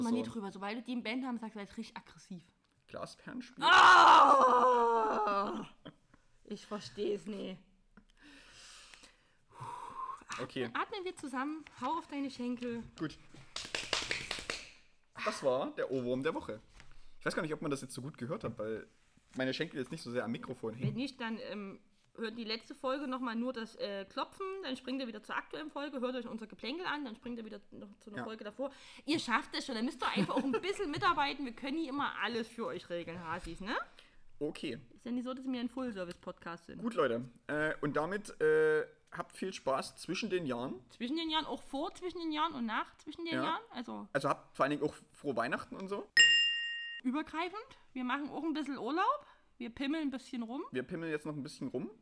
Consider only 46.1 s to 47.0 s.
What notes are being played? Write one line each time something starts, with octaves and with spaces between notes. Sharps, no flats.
A#6 F7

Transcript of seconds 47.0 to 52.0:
übergreifend. Wir machen auch ein bisschen Urlaub. Wir pimmeln ein bisschen rum. Wir pimmeln jetzt noch ein bisschen rum.